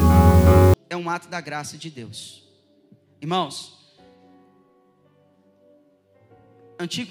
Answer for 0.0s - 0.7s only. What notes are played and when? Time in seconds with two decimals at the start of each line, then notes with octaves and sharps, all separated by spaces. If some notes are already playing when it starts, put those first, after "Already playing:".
Already playing: E2 F#3 G#4
0.10 F#2
0.27 B3
0.46 F#2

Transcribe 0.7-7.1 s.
é um ato da graça de Deus. Irmãos, Antigo